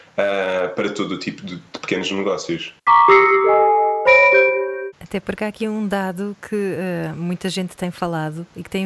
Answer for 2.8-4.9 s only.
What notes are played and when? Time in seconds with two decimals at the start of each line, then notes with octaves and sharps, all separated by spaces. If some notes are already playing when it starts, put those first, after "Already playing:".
2.87 A#5 C#6 D6 B6
3.08 G4 D#6 E6 A#6 C7 C#7
3.44 A4 D#5 G#5
4.05 C5 C#5 B5 A#6 D7
4.33 G4 G6